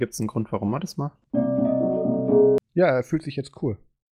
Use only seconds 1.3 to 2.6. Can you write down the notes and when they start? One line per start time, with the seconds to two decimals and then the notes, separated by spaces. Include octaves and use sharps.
1.33 C2 D5
1.58 C2
1.65 D#5
1.80 F#3
1.96 A4
2.04 C2
2.28 C2 G#4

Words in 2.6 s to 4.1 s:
Ja, er fühlt sich jetzt cool.